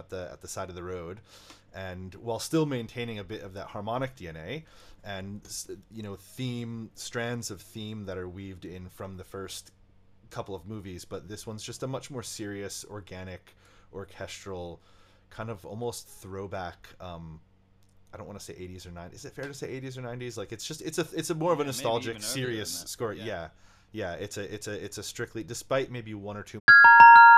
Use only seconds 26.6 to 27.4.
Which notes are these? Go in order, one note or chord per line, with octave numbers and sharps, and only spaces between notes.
F6 G#6
A#5
A#5
F6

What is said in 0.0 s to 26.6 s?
at the at the side of the road, and while still maintaining a bit of that harmonic DNA and you know theme strands of theme that are weaved in from the first couple of movies, but this one's just a much more serious, organic, orchestral, kind of almost throwback. Um, I don't want to say 80s or 90s. Is it fair to say 80s or 90s? Like it's just it's a it's a more of a nostalgic, serious score. Yeah. Yeah. yeah, It's a it's a it's a strictly despite maybe one or two